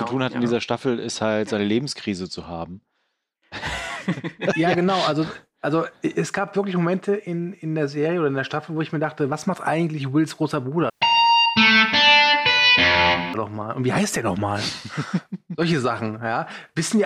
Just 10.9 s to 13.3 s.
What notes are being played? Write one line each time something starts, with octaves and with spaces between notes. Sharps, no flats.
A#5
A3
D4
B4
F2